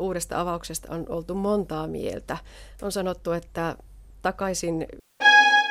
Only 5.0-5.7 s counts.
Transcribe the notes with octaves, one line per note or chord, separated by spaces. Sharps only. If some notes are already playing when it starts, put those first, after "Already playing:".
G#5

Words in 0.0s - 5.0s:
uudesta avauksesta on oltu montaa mieltä. On sanottu, että takaisin